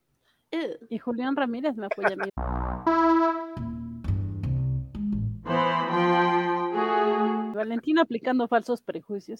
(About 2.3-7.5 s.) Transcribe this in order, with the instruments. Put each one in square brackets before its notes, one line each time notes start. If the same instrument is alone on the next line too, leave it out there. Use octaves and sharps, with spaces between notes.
[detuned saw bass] B1
E4
[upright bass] D#1
E2 G2
C2
G#3
A1
[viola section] E3 B3 C5 B5
F3 G5 C6
A3 F#4 G#4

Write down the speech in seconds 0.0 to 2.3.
Ugh. Y Julián Ramírez me apoya a mí.